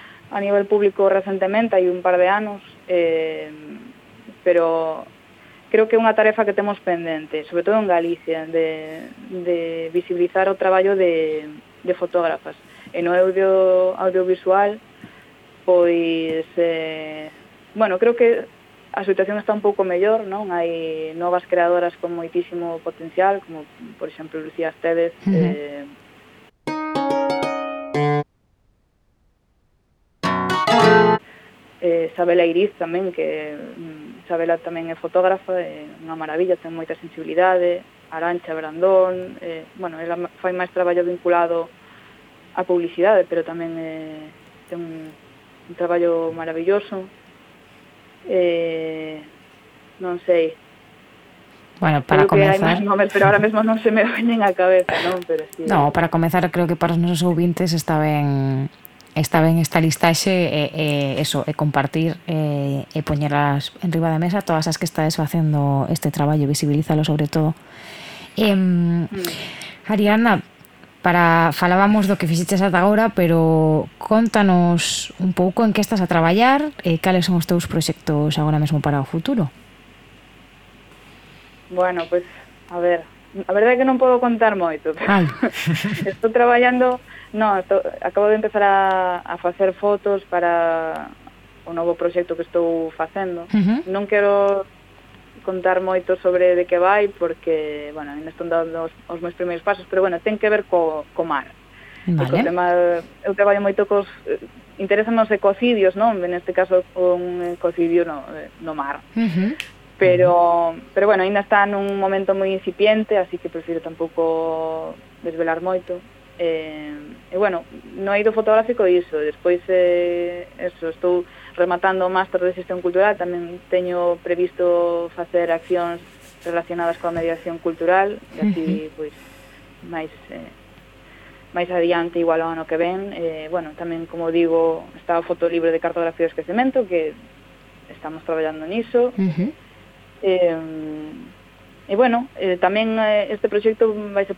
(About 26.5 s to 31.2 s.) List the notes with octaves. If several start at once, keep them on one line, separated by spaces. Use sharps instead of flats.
D#4
C#4
A#4
F#5
D#5
D3
F#2 B2
D#4 F#4
A#3 G#4 A4 E5
B2 F3 A3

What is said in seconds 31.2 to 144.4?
eh, Sabela Iriz tamén, que mm, Sabela tamén é fotógrafa, é unha maravilla, ten moita sensibilidade, Arancha Brandón, eh, bueno, ela fai máis traballo vinculado á publicidade, pero tamén eh, ten un, un traballo maravilloso. Eh, non sei. Bueno, para creo comenzar... Que hai máis nomes, pero ahora mesmo non se me veñen á cabeza, non? Pero sí. No, para comenzar, creo que para os nosos ouvintes está ben está ben esta listaxe e, e eso, e compartir e, e poñelas en riba da mesa todas as que estades facendo este traballo, visibilízalo sobre todo Eh, hmm. Ariana, para falábamos do que fixeches ata agora, pero contanos un pouco en que estás a traballar e cales son os teus proxectos agora mesmo para o futuro. Bueno, pois, pues, a ver, a verdade é que non podo contar moito. Estou traballando, no, estou, acabo de empezar a, a facer fotos para o novo proxecto que estou facendo. Uh -huh. Non quero contar moito sobre de que vai porque, bueno, ainda están dando os, os meus primeiros pasos, pero bueno, ten que ver co, co mar. Vale. O tema, eu traballo moito cos interesan os ecocidios, non? Neste caso un ecocidio no, no mar. Uh -huh. Pero pero bueno, ainda está nun momento moi incipiente, así que prefiro tampouco desvelar moito. Eh, e bueno, no eido fotográfico iso, despois eh, eso, estou rematando o máster de xestión cultural tamén teño previsto facer accións relacionadas coa mediación cultural, e así, uh -huh. pois, máis... Eh, máis adiante, igual ao ano que ven, eh, bueno, tamén, como digo, está o fotolibro de cartografía do esquecemento, que estamos traballando niso. Uh -huh. eh, e, bueno, eh, tamén eh, este proxecto vais a